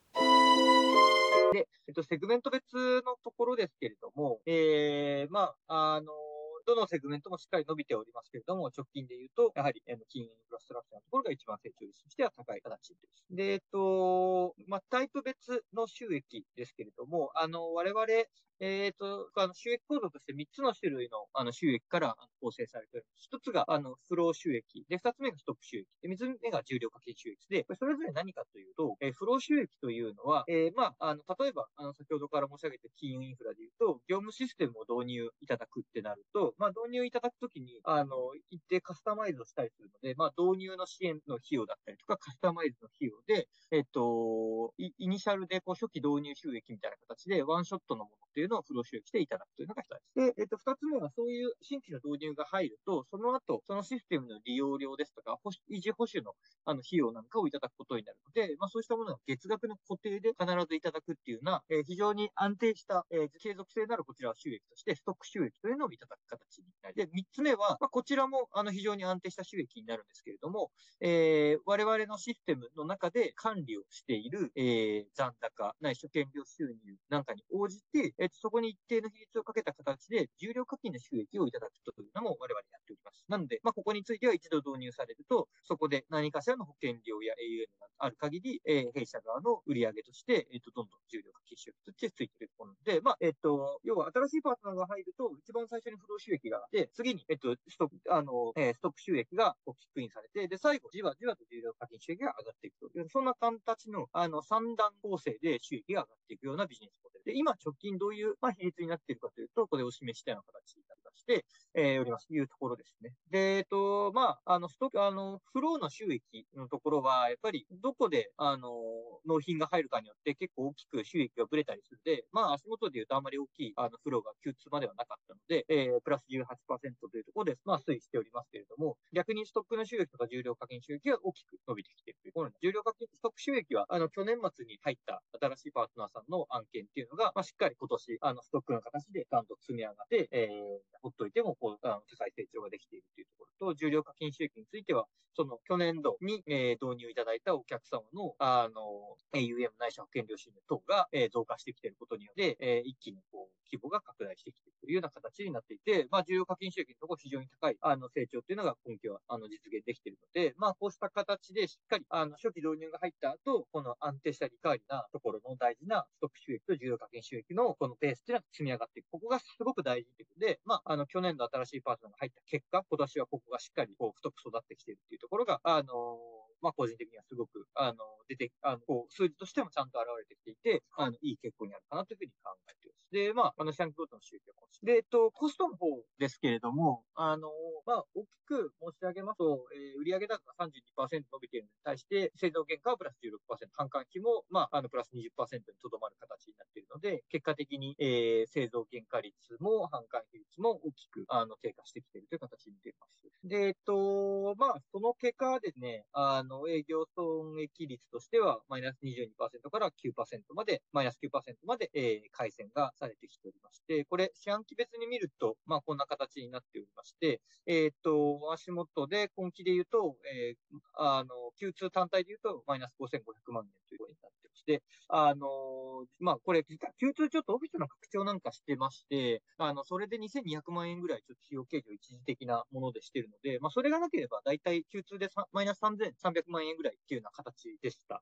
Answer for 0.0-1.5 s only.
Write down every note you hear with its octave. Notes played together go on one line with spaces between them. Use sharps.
C4 E4 A4 C5 E5 B5
C4 E4 A4 C5 E5
F#4 A4 C5 D#5 C6
F#4 A4 C5 D#5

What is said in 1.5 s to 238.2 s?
で、えっと、セグメント別のところですけれども、ええー、まあ、あの、どのセグメントもしっかり伸びておりますけれども、直近で言うと、やはり、あの、金融インフラストラクチャーのところが一番成長率としては高い形です。で、えっと、まあ、タイプ別の収益ですけれども、あの、我々、えっ、と、あの、収益構造として3つの種類の、あの、収益から構成されております。1つが、あの、フロー収益。で、2つ目がストップ収益。で、3つ目が重量課金収益で、それぞれ何かというと、えー、フロー収益というのは、えー、まあ、あの、例えば、あの、先ほどから申し上げた金融インフラで言うと、業務システムを導入いただくってなると、まあ、導入いただくときに、あの、一定カスタマイズをしたりするので、まあ、導入の支援の費用だったりとか、カスタマイズの費用で、えっと、イニシャルで、こう、初期導入収益みたいな形で、ワンショットのものっていうのをフロー収益していただくというのが一つで、えっと、二つ目はそういう新規の導入が入ると、その後、そのシステムの利用料ですとか、維持保守の、あの、費用なんかをいただくことになるので、まあ、そうしたものが月額の固定で必ずいただくっていうような、えー、非常に安定した、えー、継続性のあるこちらは収益として、ストック収益というのをいただく形になり、で、三つ目は、まあ、こちらも、あの、非常に安定した収益になるんですけれども、えー、我々のシステムの中で管理をしている、えー、残高、ないし権料収入なんかに応じて、えー、そこに一定の比率をかけた形で、重量課金の収益をいただくというのも我々やっております。なので、まあ、ここについては一度導入されると、そこで何かしらの保険料や AUN がある限り、えー、弊社側の売上として、えっ、ー、と、どんどん重量課金収益としてついているところで、まあ、えっ、ー、と、要は新しいパートナーが入ると、一番最初に不動収収益があって、次に、えっ、と、ストック、あの、えストック収益がこうキックインされて、で、最後、じわじわと重量課金収益が上がっていくという、そんな形の、あの、三段構成で収益が上がっていくようなビジネスモデル。で、今直近どういう、まあ、比率になっているかというと、これを示したような形になりまして、えー、おりますというところですね。で、えっと、まあ、あの、ストック、あの、フローの収益のところは、やっぱり、どこで、あの、納品が入るかによって結構大きく収益がブレたりするので、まあ、足元で言うとあまり大きい、あの、フローが Q2 まではなかったので、えー、プラス18%というところで、まあ、推移しておりますけれども、逆にストックの収益とか重量課金収益は大きく伸びてきているというところ重量課金、ストック収益は、あの、去年末に入った新しいパートナーさんの案件っていうののが、まあ、しっかり今年、あの、ストックの形でちゃんと積み上がって、えー、ほっといても、こう、あの、高い成長ができているというところと、重量課金収益については、その、去年度に、えー、導入いただいたお客様の、あの、AUM 内社保険料収入等が、えー、増加してきていることによって、えー、一気にこう、規模が拡大してきているというような形になっていて、まあ、重要課金収益のところ非常に高い、あの、成長っていうのが今期は、あの、実現できているので、まあ、こうした形でしっかり、あの、初期導入が入った後、この安定したリカーリなところの大事なストック収益と重要課金収益のこのペースっていうのが積み上がっていく。ここがすごく大事ってことで、まあ、あの、去年の新しいパートナーが入った結果、今年はここがしっかり、こう、太く育ってきているっていうところが、あのーまあ、個人的にはすごく、あの、出て、あの、こう、数字としてもちゃんと現れてきていて、あの、いい結果になるかなというふうに考えています。で、まあ、あの、シャンクごとの収益はこで、えっと、コストの方ですけれども、あの、まあ、大きく申し上げますと、えー、売上高が32%伸びているのに対して、製造原価はプラス16%、販管費も、まあ、あの、プラス20%にとどまる形になっているので、結果的に、えー、製造原価率も販管費率も大きく、あの、低下してきているという形に出ます。で、えっと、まあ、その結果はですね、あの、の営業損益率としては、マイナス22%から9%まで、マイナス9%まで、えー、改善がされてきておりまして、これ、四半期別に見ると、まあ、こんな形になっておりまして、えっ、と、足元で、今期で言うと、えー、あの、Q2 単体で言うと、マイナス5500万円ということになってまして、あの、まあ、これ、Q2 ちょっとオフィスの拡張なんかしてまして、あの、それで2200万円ぐらい、ちょっと費用計上一時的なものでしてるので、まあ、それがなければ、だいたい Q2 でマイナス3300 300万円ぐらいっていうような形でした。